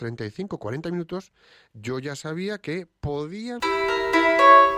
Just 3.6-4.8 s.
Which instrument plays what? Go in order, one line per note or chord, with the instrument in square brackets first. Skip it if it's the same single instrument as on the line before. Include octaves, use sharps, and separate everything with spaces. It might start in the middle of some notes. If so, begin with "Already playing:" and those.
[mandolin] E4 [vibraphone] G4
[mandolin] A#4
E4
C#5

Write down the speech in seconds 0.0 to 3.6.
35, 40 minutos, yo ya sabía que podía